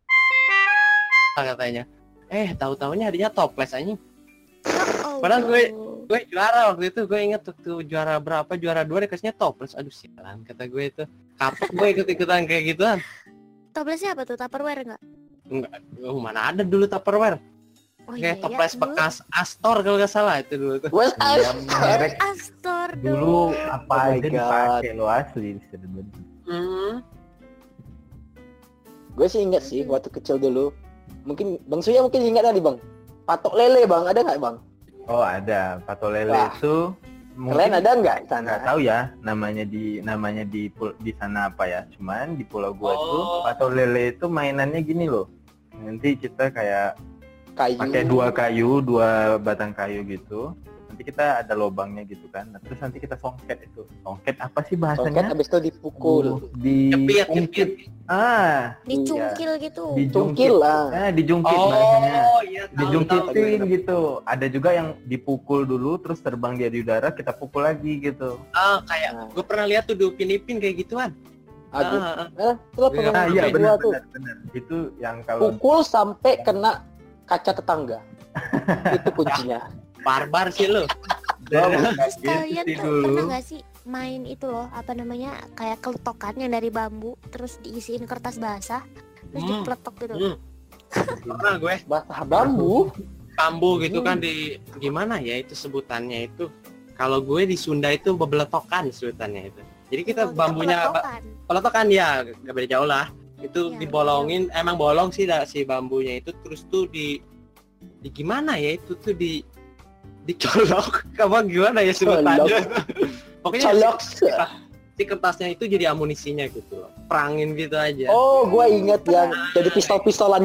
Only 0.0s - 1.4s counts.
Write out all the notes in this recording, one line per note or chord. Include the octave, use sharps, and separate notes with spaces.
C6
C5
G4
G#5
C6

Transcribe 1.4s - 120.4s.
katanya. Eh tahu taunya hadiahnya toples anjing. Oh, Padahal gue- gue juara waktu itu gue inget waktu juara berapa juara dua dikasihnya toples. Aduh sialan kata gue itu. Kapok gue ikut ikutan kayak gituan. Toplesnya apa tuh? Tupperware enggak? enggak oh, mana ada dulu tupperware. Oh kayak iya, toples dulu. bekas Astor kalau nggak salah itu dulu tuh. Wes Iya, merek Astor dulu dulu. apa Oh aja dipakai. lo asli sebenarnya Hmm. Gue sih ingat sih waktu kecil dulu. Mungkin Bang Suya mungkin ingat tadi Bang. Patok lele Bang, ada nggak Bang? oh ada pato lele Wah. itu Kalian ada nggak di sana? nggak tahu ya namanya di namanya di pul- di sana apa ya cuman di pulau gua tuh Oh. pato lele itu mainannya gini loh nanti kita kayak Kayu. pakai dua kayu dua batang kayu gitu nanti kita ada lobangnya gitu kan nah, terus nanti kita songket itu songket apa sih bahasanya habis itu dipukul. Uh, di Cepit, ungkit. cepit. ah Dicungkil gitu. Cungkil lah. ah dijungkit bahasanya Oh iya tahu, tahu. dijungkitin gitu ada juga yang dipukul dulu terus terbang dia di udara kita pukul lagi gitu Ah kayak Nah. gue pernah lihat tuh di Upin Ipin kayak gituan. Aduh. Ah, ah, Eh, Iya. pengalaman ah iya benar tuh. benar benar itu yang kalau Pukul sampai kena kaca tetangga. itu kuncinya. Barbar sih lu. Terus Gitu kalian dulu. pernah nggak sih main itu loh apa namanya kayak keletokan yang dari bambu terus diisiin kertas basah terus Hmm. dipeletok gitu. Hmm. Pernah gue Batah bambu. bambu gitu Hmm. kan di gimana ya itu sebutannya itu. Kalau gue di Sunda itu bebeletokan sebutannya itu. Jadi kita Oh, bambunya ba- peletokan. peletokan ya gak beda jauh lah. Itu Iya, dibolongin emang bolong sih si bambunya itu terus tuh di di gimana ya itu tuh di dicolok apa gimana ya sebutannya. Pokoknya Colok. si kertasnya itu jadi amunisinya gitu loh. Perangin gitu aja. Oh, gua inget yang jadi pistol-pistolan